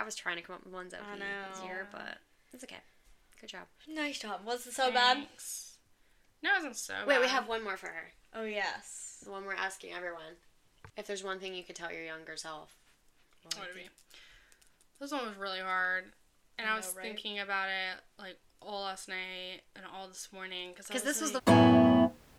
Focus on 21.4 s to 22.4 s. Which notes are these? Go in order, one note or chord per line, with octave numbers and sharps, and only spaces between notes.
F#2 A2 B3 E4 E5 G#5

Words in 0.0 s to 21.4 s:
I was trying to come up with ones that would be easier, but it's okay. Good job. Nice job. Was it so bad? No, it wasn't so bad. Wait, we have one more for her. Oh yes. The one we're asking everyone. If there's one thing you could tell your younger self. what What would would it it be? This one was really hard, and I I, was know, right? thinking about it like all last night and all this morning because this was the